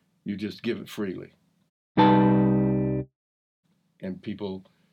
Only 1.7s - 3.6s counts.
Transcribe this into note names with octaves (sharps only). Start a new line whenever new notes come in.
C2 G3 D#4 B4 A5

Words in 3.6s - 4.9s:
and people